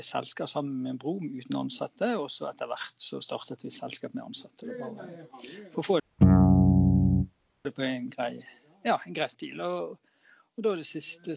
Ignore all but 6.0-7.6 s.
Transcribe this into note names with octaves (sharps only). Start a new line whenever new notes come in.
C2 F#2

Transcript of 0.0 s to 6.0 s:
jeg selskap sammen med en bror uten ansatte. Og så etter hvert så startet vi selskap med ansatte. For å få